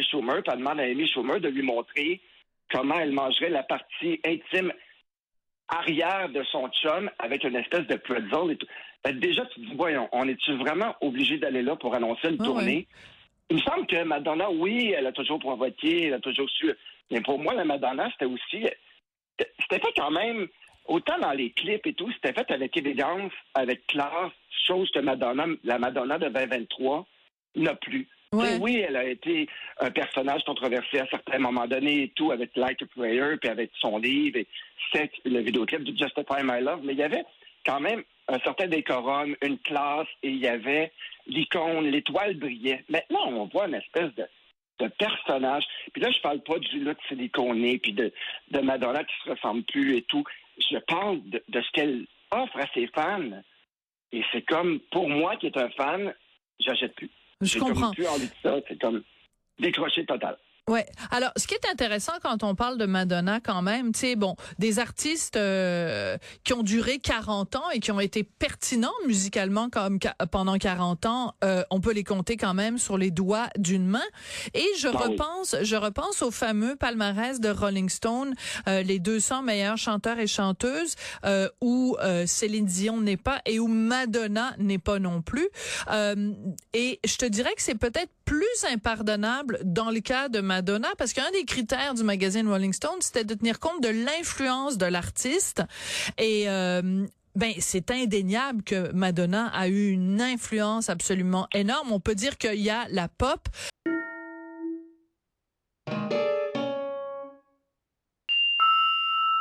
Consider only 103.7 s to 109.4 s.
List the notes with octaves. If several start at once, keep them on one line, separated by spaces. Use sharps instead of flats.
E4
D#3 G#3
G#4 A4 D5
C#4
F7
E6